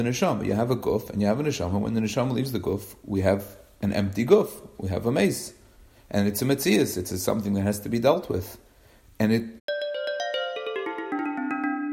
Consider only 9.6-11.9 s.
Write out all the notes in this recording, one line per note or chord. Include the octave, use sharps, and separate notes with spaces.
D5
D5
C5
D5
F5
C5
A4
A4
G4
E4
E4
D4
E4
D4
C4
D4
D4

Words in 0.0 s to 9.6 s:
the neshama. You have a guf and you have a neshama. When the neshama leaves the guf, we have an empty guf. We have a meis. And it's a metzias. It's a, something that has to be dealt with. And it